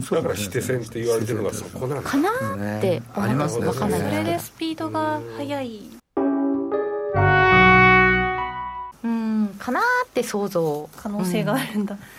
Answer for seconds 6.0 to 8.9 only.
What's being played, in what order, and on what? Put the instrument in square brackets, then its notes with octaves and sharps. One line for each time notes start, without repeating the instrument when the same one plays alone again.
[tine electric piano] C#4 E4 G4
G#4 D5
[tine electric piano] G1 F5 A#5 [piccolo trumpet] F#4
[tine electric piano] B1 D#6
B5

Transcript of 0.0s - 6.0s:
ね、だから指定線って言われてるのがそこなんかなって思います分かんないそれでスピードが速い。